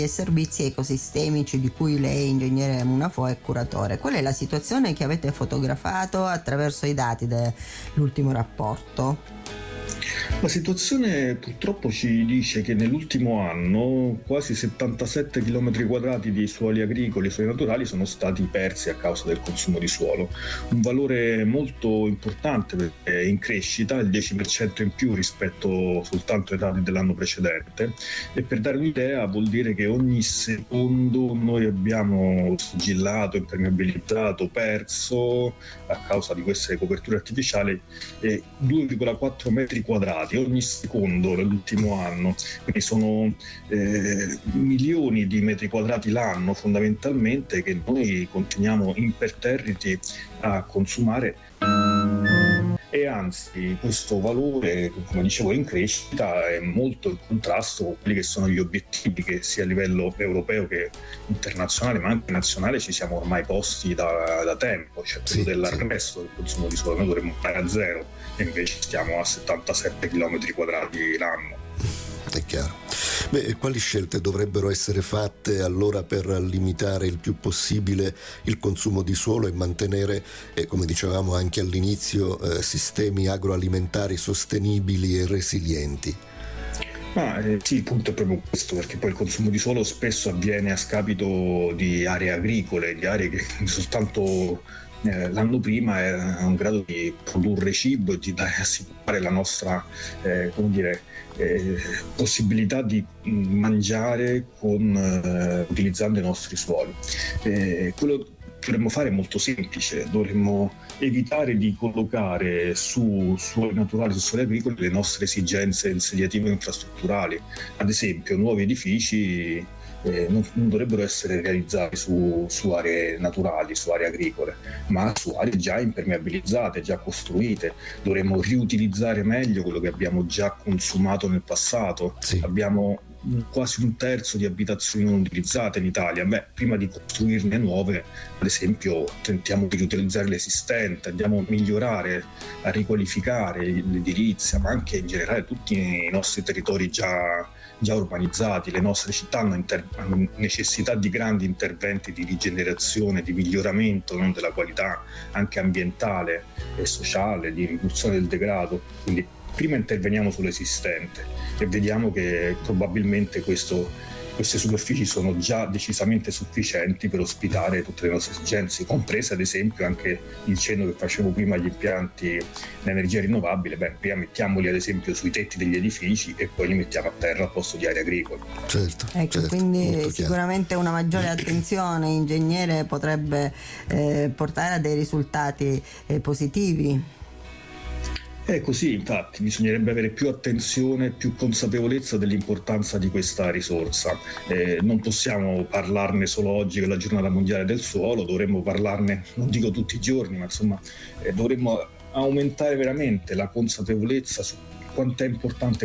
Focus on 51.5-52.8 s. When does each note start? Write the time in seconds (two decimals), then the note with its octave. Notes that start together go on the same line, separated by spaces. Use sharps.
51.62 G2 G#3 D#4 E6
52.25 A2 F3 A6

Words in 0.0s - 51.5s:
e servizi ecosistemici di cui lei, ingegnere Munafo, è curatore. Qual è la situazione che avete fotografato attraverso i dati dell'ultimo rapporto? La situazione purtroppo ci dice che nell'ultimo anno quasi 77 km quadrati di suoli agricoli e suoli naturali sono stati persi a causa del consumo di suolo, un valore molto importante perché è in crescita, il 10% in più rispetto soltanto ai dati dell'anno precedente. E per dare un'idea vuol dire che ogni secondo noi abbiamo sigillato, impermeabilizzato, perso a causa di queste coperture artificiali 2,4 metri quadrati realizzati ogni secondo nell'ultimo anno, quindi sono eh, milioni di metri quadrati l'anno fondamentalmente che noi continuiamo imperterriti a consumare